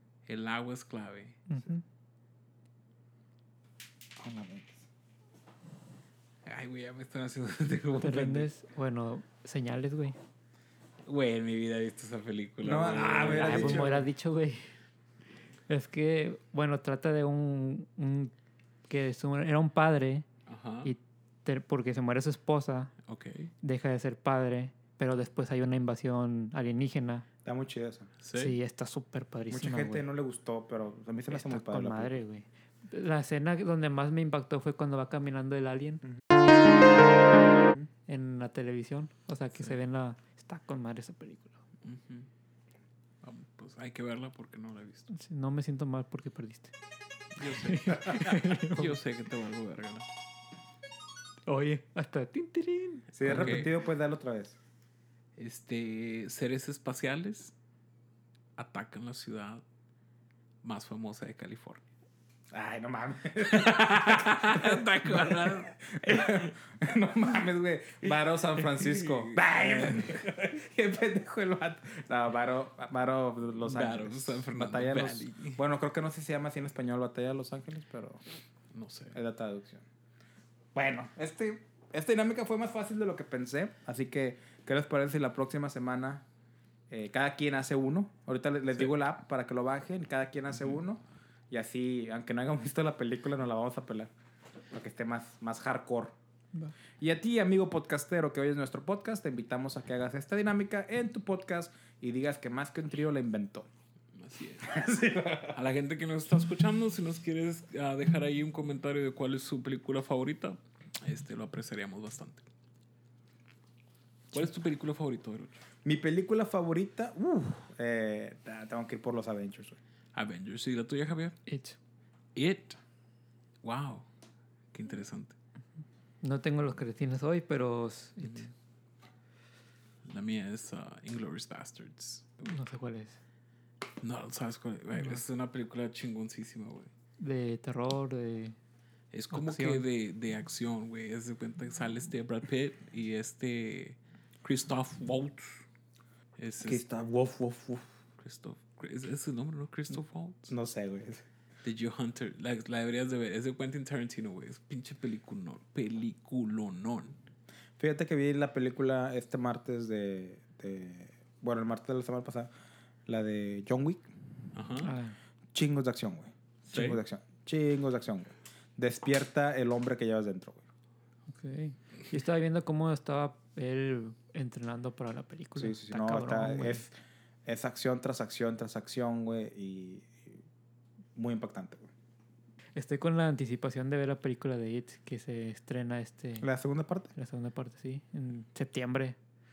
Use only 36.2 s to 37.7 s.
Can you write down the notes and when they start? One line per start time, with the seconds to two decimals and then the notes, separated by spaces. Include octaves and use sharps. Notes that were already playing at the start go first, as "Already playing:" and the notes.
36.30 D3 F4
36.48 D#4
36.65 G#3 D4
36.82 C5
36.98 D3 A#4
37.33 G#3 D4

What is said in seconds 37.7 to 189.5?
Ujú. en la televisión. O sea, que se ve en la... Está con madre esa película. Ujú. Vamos, pues hay que verla porque no la he visto. Sí, No me siento mal porque perdiste. Yo sé. Yo sé que te valgo verga. Oye, hasta tintirín. Si es repetido, pues dale otra vez. Este, seres espaciales atacan la ciudad más famosa de California. Ay, no mames. ¿Te acuerdas? no mames, güey. Varo San Francisco. Qué pendejo el vato. No, Varo, Varo Los Ángeles. San Fernando Batalla de los-. Bueno, creo que no sé si se llama así en español Batalla de Los Ángeles, pero No sé. es la traducción. Bueno, este, esta dinámica fue más fácil de lo que pensé. Así que, ¿qué les parece si la próxima semana eh, cada quien hace uno? Ahorita les, les Sí. digo la app para que lo bajen. Cada quien hace uno. Y así, aunque no hayamos visto la película, nos la vamos a pelar. Para que esté más, más hardcore. Y a ti, amigo podcastero que oyes nuestro podcast, te invitamos a que hagas esta dinámica en tu podcast y digas que más que un trío la inventó. Así es. A la gente que nos está escuchando, si nos quieres ah, dejar ahí un comentario de cuál es su película favorita, este lo apreciaríamos bastante. ¿Cuál es tu película favorita, Verucho? Mi película favorita, eh, tengo que ir por los Avengers. güey. Avengers. ¿Y la tuya, Javier? It. It. Wow. Qué interesante. No tengo los cretines hoy, pero It. La mía es uh, Inglourious Bastards. no sé cuál es. No, ¿sabes cuál? No. Es una película chingoncísima, güey. De terror, de... Es como Acción. que de, de acción, güey. Es de cuenta que sale este Brad Pitt y este Christoph Waltz. Es, es está, woof, woof, woof. Christoph. ¿Es, es su nombre, no? Christoph Waltz. No sé, güey. The Joe Hunter. La, la deberías de ver. Es de Quentin Tarantino, güey. Es pinche peliculón. Peliculonón. Fíjate que vi la película este martes de, de- Bueno, el martes de la semana pasada. La de John Wick. Ajá. Ah, Chingos de acción, güey. ¿Sí? Chingos de acción. Chingos de acción, güey. Despierta el hombre que llevas dentro, güey. ok. Yo estaba viendo cómo estaba él entrenando para la película. Sí, sí, sí. Está No, cabrón, está- güey. es, es acción tras acción tras acción, güey. Y, y muy impactante, güey. Estoy con la anticipación de ver la película de It que se estrena este... La segunda parte. La segunda parte, sí. En septiembre,